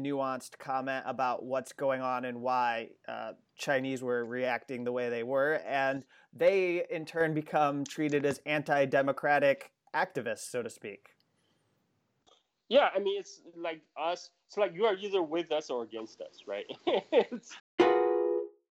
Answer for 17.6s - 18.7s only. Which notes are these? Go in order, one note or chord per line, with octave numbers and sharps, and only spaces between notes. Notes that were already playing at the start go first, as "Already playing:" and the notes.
F4 F#4 G#4 A#4 B4 F#5